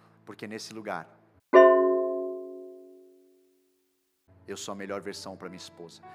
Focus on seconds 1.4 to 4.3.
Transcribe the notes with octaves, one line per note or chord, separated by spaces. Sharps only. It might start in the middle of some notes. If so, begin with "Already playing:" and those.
C#4 F#4 G#4 C5 E5 C6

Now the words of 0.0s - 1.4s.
Porque nesse lugar